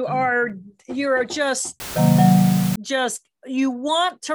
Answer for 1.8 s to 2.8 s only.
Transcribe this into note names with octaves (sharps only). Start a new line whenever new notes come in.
C3 D#3 F#3 A#3
F#3